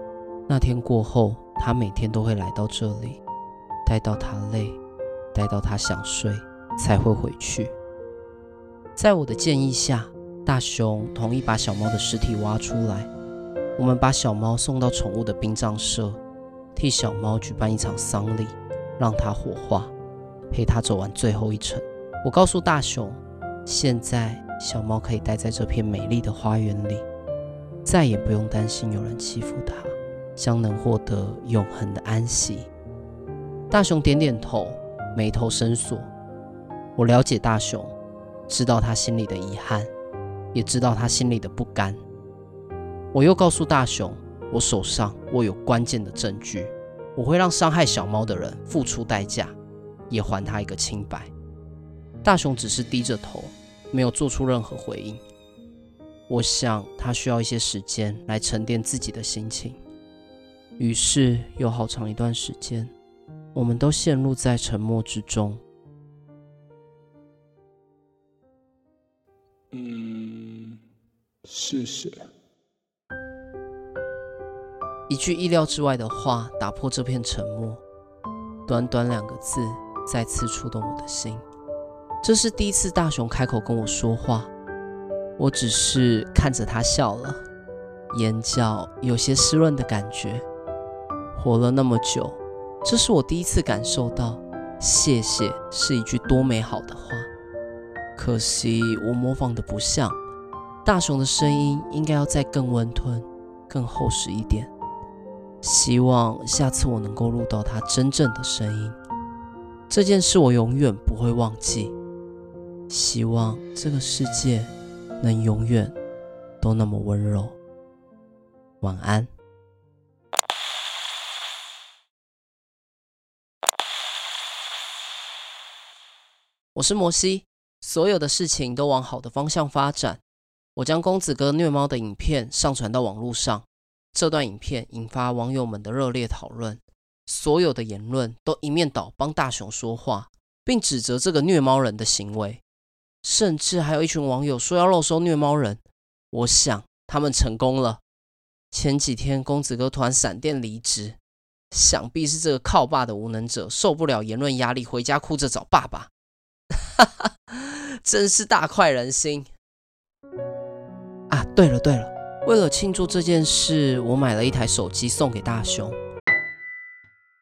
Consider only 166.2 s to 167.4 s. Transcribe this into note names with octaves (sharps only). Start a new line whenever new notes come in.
B6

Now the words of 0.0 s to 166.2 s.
那天过后，他每天都会来到这里，待到他累，待到他想睡，才会回去。在我的建议下，大雄同意把小猫的尸体挖出来。我们把小猫送到宠物的殡葬社，替小猫举办一场丧礼，让它火化，陪它走完最后一程。我告诉大雄，现在小猫可以待在这片美丽的花园里，再也不用担心有人欺负它，将能获得永恒的安息。大雄点点头，眉头深锁。我了解大雄，知道他心里的遗憾，也知道他心里的不甘。我又告诉大雄，我手上握有关键的证据，我会让伤害小猫的人付出代价，也还他一个清白。大雄只是低着头，没有做出任何回应。我想他需要一些时间来沉淀自己的心情。于是有好长一段时间，我们都陷入在沉默之中。嗯，谢谢。一句意料之外的话打破这片沉默，短短两个字再次触动我的心。这是第一次大雄开口跟我说话，我只是看着他笑了，眼角有些湿润的感觉。活了那么久，这是我第一次感受到谢谢是一句多美好的话。可惜我模仿的不像，大雄的声音应该要再更温吞、更厚实一点。希望下次我能够录到他真正的声音，这件事我永远不会忘记。希望这个世界能永远都那么温柔。晚安。我是摩西，所有的事情都往好的方向发展。我将公子哥虐猫的影片上传到网络上。这段影片引发网友们的热烈讨论，所有的言论都一面倒帮大雄说话，并指责这个虐猫人的行为，甚至还有一群网友说要肉收虐猫人。我想他们成功了。前几天公子哥突然闪电离职，想必是这个靠爸的无能者受不了言论压力，回家哭着找爸爸。哈哈，真是大快人心啊！对了对了。为了庆祝这件事，我买了一台手机送给大雄。